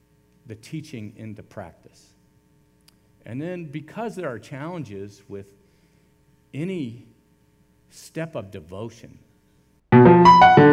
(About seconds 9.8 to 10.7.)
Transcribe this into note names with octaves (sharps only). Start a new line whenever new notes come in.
B2
F3
B5
F#5
D3